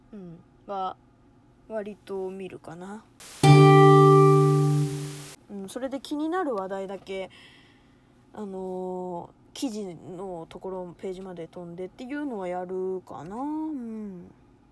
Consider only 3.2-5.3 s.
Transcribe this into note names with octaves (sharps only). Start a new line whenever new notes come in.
D3 G4